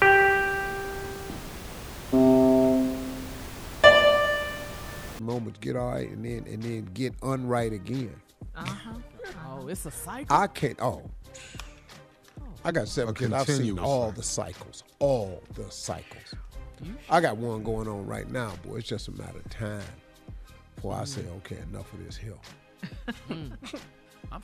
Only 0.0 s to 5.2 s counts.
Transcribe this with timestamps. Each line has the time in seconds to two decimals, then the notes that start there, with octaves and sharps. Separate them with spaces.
0.02 G4
2.13 C3
3.84 D5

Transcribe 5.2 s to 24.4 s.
moment, get all right, and then and then get unright again. Uh-huh. Oh, it's a cycle. I can't. Oh, I got seven kids. I've seen continuous all the cycles, all the cycles. I got one going on right now, boy. It's just a matter of time before I say, okay, enough of this here. I'm